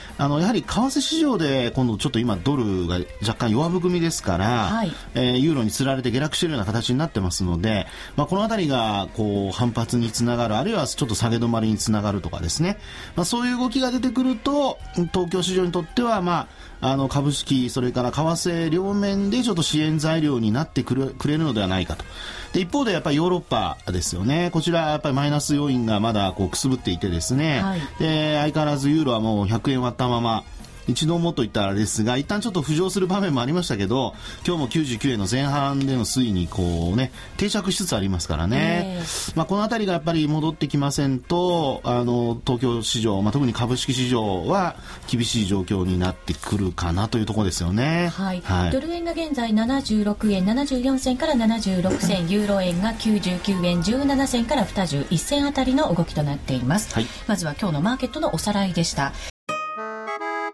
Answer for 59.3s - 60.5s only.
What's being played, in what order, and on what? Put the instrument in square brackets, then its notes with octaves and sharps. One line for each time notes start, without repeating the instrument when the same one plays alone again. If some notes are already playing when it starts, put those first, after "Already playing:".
[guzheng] D#5
[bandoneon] A3
G#4 E5 C#6
E4 G#4